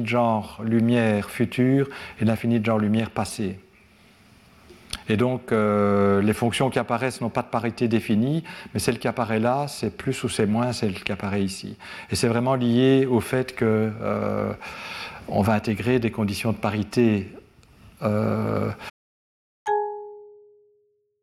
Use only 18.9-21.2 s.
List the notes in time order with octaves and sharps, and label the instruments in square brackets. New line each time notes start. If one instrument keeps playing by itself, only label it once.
[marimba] G#4 G#5 A5